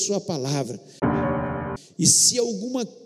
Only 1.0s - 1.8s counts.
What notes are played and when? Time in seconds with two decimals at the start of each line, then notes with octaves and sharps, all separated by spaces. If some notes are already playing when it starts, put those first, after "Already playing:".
1.02 F1 D#2 D3
1.23 C#5